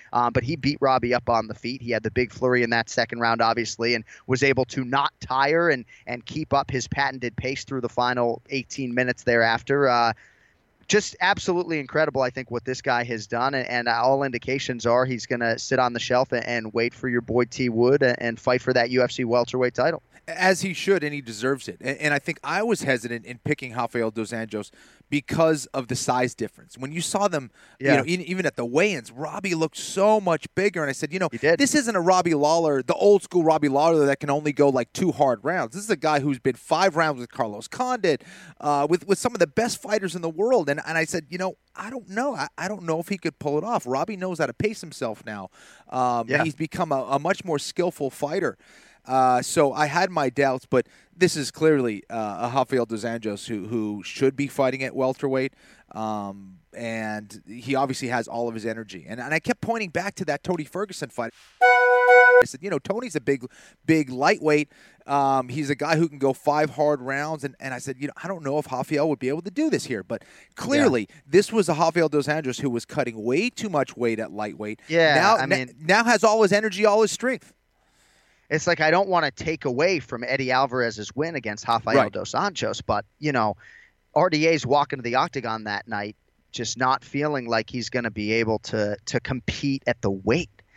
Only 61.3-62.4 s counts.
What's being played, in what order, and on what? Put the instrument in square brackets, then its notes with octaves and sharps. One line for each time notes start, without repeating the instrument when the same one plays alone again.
[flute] B4 [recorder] F#5
[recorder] F#5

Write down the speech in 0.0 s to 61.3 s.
Um, but he beat Robbie up on the feet. He had the big flurry in that second round, obviously, and was able to not tire and and keep up his patented pace through the final 18 minutes thereafter. Uh, just absolutely incredible, I think, what this guy has done, and, and all indications are he's going to sit on the shelf and, and wait for your boy T Wood and, and fight for that UFC welterweight title. as he should, and he deserves it. And, I think I was hesitant in picking Rafael dos Anjos because of the size difference. When you saw them, Yeah. you know, even at the weigh-ins, Robbie looked so much bigger, and I said, you know, this isn't a Robbie Lawler, the old school Robbie Lawler that can only go like two hard rounds. This is a guy who's been five rounds with Carlos Condit, uh, with with some of the best fighters in the world. And and I said, you know, I don't know, I, I don't know if he could pull it off. Robbie knows how to pace himself now. Um, Yeah. He's become a, a much more skillful fighter. Uh, so I had my doubts, but this is clearly uh, a Rafael dos Anjos who who should be fighting at welterweight, um, and he obviously has all of his energy. And, and I kept pointing back to that Tony Ferguson fight.